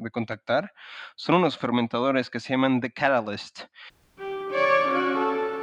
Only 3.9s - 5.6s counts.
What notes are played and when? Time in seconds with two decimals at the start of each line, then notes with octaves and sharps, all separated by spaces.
4.19 G4
4.52 C#5 D5
4.89 C#4 F#4
5.18 A4